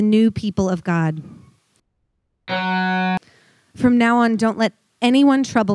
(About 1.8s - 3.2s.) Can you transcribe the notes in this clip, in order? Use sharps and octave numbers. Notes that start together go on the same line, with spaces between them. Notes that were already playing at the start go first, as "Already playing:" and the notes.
F#3